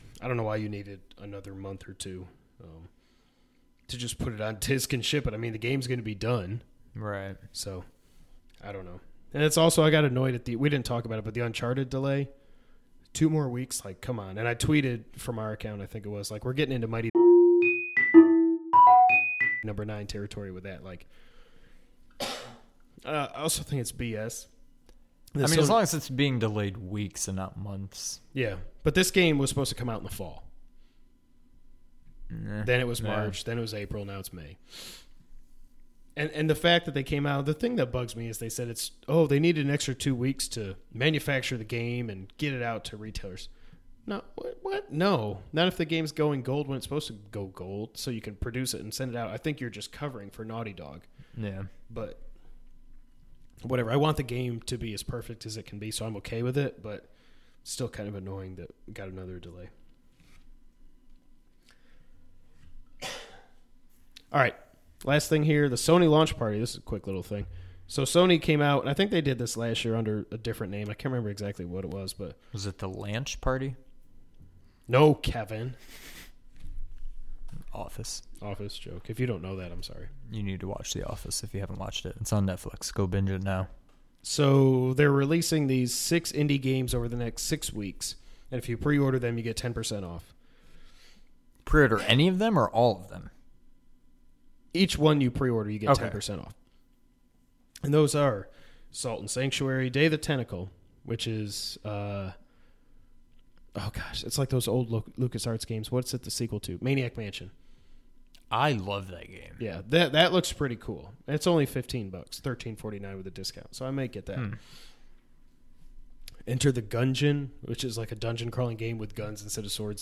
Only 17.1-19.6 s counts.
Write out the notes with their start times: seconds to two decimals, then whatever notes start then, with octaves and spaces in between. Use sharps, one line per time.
17.15 F4
17.62 D#7
17.97 B6
18.14 E4
18.73 B5
18.87 F#5
19.09 D#7
19.41 B6